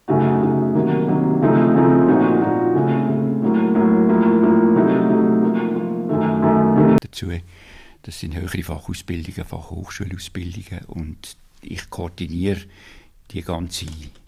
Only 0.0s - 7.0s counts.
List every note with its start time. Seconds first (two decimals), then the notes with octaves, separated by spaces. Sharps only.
0.08 F#2 C#3 A3 D#4 F#4
0.41 F#2 C#3 A3 D#4 F#4
0.75 C3 D#3 F#3 A#3
1.08 C3 D#3 F#3 A#3
1.42 C#3 F3 A3 C4 D#4
1.74 C#3 F3 A3 C4 D#4
2.08 A#2 F3 A#3 D#4 F#4
2.41 A#2 F3 A#3 D#4 F#4
2.75 C#3 A3 C4
3.09 C#3 A3 C4
3.42 A2 F#3 A#3
3.75 A2 F#3 A#3
4.09 A2 F3 A#3
4.42 A2 F3 A#3
4.75 C3 F#3 A3 D#4
5.09 C3 F#3 A3 D#4
5.43 F3 A#3 F4
5.76 F3 A#3 F4
6.09 F#2 D#3 A3
6.42 F#2 D#3 A3
6.76 C3 D#3 A3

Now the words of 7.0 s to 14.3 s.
dazu. Das sind höhere Fachausbildungen, Fachhochschulausbildungen und ich koordiniere die ganze,